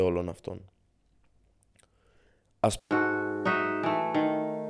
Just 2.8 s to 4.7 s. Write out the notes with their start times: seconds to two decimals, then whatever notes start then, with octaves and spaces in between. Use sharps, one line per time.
2.91 G#2 F#4 A4
3.45 D#4 F#4 D#5 E5
3.83 E3 A3
4.14 D#3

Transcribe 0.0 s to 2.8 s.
όλων αυτών. Ας